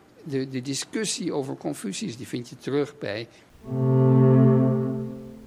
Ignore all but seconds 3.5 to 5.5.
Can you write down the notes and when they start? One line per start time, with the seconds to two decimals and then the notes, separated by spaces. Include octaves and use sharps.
3.65 C3 A3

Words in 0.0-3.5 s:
de, de discussie over Confucius, die vind je terug bij,